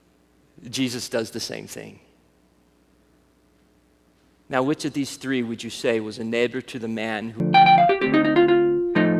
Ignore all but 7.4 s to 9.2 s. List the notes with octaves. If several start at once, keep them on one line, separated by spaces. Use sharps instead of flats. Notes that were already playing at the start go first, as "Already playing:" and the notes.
Already playing: D3 F3 A3 D4
G5
G5
F5
G4
D3 A3 C4 G4
D#4
D#4
F4
F4
A2 F3 A3 D#4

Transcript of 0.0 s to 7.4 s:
Jesus does the same thing. Now, which of these three would you say was a neighbor to the man who